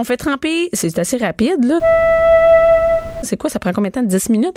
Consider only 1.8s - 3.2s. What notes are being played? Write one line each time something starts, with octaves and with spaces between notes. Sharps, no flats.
E5